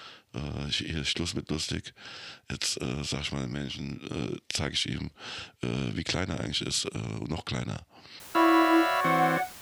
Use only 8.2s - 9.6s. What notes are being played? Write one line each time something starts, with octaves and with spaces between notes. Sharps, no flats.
E4 F#4 C#5 D5 E5 F5 B5
E3 C4 F#5